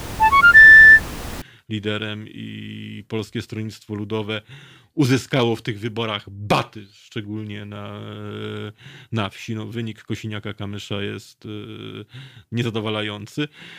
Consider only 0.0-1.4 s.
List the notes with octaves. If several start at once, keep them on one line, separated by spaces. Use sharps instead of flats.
A5
C#6
F6
A6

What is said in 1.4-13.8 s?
liderem i Polskie Stronnictwo Ludowe uzyskało w tych wyborach baty, szczególnie na, na wsi. No, wynik Kosiniaka-Kamysza jest e, niezadowalający.